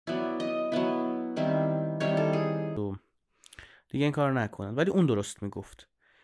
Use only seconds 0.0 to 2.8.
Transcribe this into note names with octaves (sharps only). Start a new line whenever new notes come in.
F#3 B3 E4 D5
D#5
F#3 B3 E4
D#3 G3 C4 E4
D#3 G3 C4 E4 C#5
A4
G#4